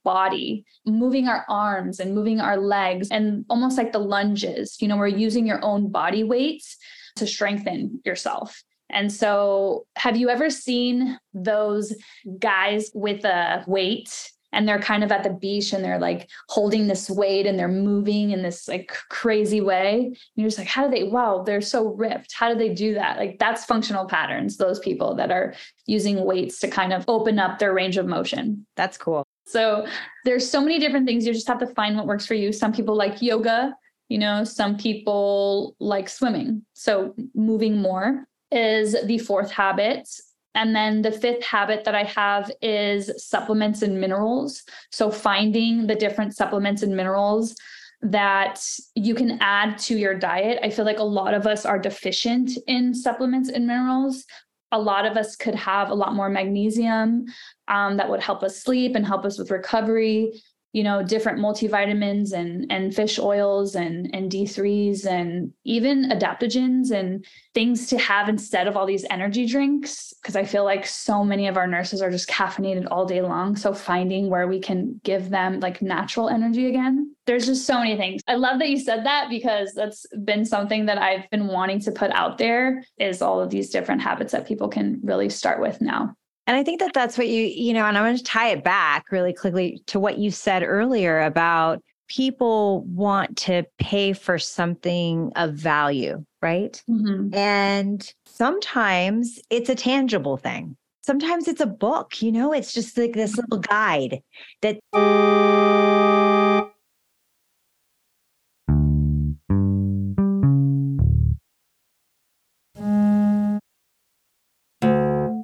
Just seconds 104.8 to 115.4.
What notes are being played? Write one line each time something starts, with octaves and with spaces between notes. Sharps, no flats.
G#3 G4 G#4 D#5 D6
D2
G2
G3
C#3
D1
G#3
D2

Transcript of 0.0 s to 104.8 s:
body, moving our arms and moving our legs, and almost like the lunges. You know, we're using your own body weights to strengthen yourself. And so, have you ever seen those guys with a weight and they're kind of at the beach and they're like holding this weight and they're moving in this like crazy way. And you're just like, how do they, wow, they're so ripped. How do they do that? Like that's functional patterns, those people that are using weights to kind of open up their range of motion. That's cool. So there's so many different things. You just have to find what works for you. Some people like yoga. You know, some people like swimming. So moving more is the fourth habit. And then the fifth habit that I have is supplements and minerals. So finding the different supplements and minerals that you can add to your diet. I feel like a lot of us are deficient in supplements and minerals. A lot of us could have a lot more magnesium um, that would help us sleep and help us with recovery you know different multivitamins and and fish oils and and d3s and even adaptogens and things to have instead of all these energy drinks. Because i feel like so many of our nurses are just caffeinated all day long. So finding where we can give them like natural energy again there's just so many things. I love that you said that because that's been something that i've been wanting to put out there is all of these different habits that people can really start with now and I think that that's what you, you know, and I'm going to tie it back really quickly to what you said earlier about people want to pay for something of value, right? Mm-hmm. And sometimes it's a tangible thing. Sometimes it's a book, you know, it's just like this little guide that